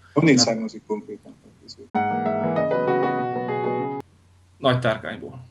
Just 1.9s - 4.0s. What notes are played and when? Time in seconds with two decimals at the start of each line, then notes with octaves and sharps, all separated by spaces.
1.95 G#2 F#5
2.10 E3 A#3
2.25 G#2 E5
2.41 E3 A#3
2.56 C#3 D#5
2.71 F#3 B3 B4
2.87 C#3 F#4
3.02 F#3 B3 F#4
3.18 B2
3.33 F#3 B3
3.48 B2 G#4
3.63 F#3 B3 G#4
3.79 C#3